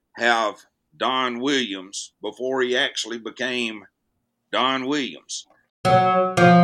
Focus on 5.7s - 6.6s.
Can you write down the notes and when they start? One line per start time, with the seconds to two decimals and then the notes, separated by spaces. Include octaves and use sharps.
5.85 F#3
6.37 F3